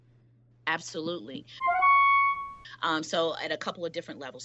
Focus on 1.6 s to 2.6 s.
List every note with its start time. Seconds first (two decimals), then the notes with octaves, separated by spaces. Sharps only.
1.61 C6
1.68 F5
1.74 F#5
1.81 C#6